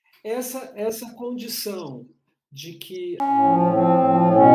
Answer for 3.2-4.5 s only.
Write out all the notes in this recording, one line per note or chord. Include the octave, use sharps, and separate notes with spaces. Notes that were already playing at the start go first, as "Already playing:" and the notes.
Already playing: C#4
A2
F3
A2
F3 C4
A2
F3
A2
B2 C#4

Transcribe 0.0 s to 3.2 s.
Essa, essa condição de que